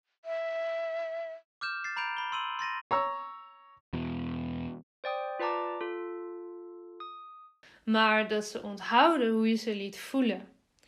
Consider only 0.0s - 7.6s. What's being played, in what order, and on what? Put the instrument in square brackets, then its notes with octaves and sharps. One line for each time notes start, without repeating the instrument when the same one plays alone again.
[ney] E5
[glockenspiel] D6 F6 G6 E7
A6 C7
A#5 B5 G6 D7 F7
B5 G7
C6 E6 D#7 F#7
C6 A6 A#6 D#7
[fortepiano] C#5 A#5 E6
[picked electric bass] E2 B2
[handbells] C5 D5 G5 D#6
F4 B4 D5 A5 A#5 D6
F4 A4
D#6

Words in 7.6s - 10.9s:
maar dat ze onthouden hoe je ze liet voelen.